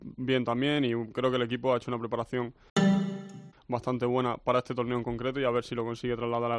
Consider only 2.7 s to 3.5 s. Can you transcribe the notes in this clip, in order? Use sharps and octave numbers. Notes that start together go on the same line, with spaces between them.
G3